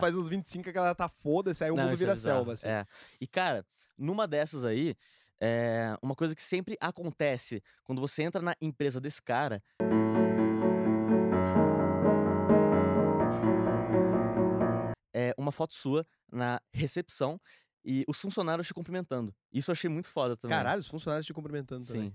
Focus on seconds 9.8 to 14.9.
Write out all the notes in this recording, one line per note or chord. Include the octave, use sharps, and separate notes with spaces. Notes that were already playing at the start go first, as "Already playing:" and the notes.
Already playing: A2 F#3 A3
A2
F#3 A3
A2
F#3 A3
A2
F#3 A3
F#2
D#3 G#3
F#2
D#3 G#3
F#2
D#3 G#3
F#2
D#3 G#3
A#1
A2 F#3
A#1
A2 F#3
A#1
A2 F#3
A#1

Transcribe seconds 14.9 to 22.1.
é uma foto sua na recepção e os funcionários te cumprimentando. Isso eu achei muito foda também. Caralho, os funcionários te cumprimentando Sim, também.